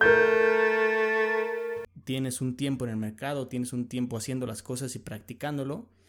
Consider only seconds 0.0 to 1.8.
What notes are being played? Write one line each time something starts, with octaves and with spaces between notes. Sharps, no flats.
A3 A#4 G6